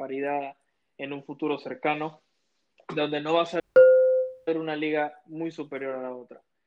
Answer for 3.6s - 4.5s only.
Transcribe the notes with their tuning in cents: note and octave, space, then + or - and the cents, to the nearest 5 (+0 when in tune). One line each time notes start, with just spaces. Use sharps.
C5 -25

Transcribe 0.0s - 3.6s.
paridad en un futuro cercano, donde no vas a